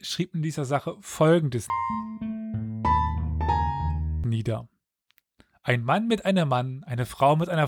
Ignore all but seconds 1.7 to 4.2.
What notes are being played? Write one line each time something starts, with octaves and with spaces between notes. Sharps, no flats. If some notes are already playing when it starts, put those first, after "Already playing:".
Already playing: A#5 C6
A3
A3
A2
D#2 A5 B5
D#2
A5
C#3 G#5 A#5
D#2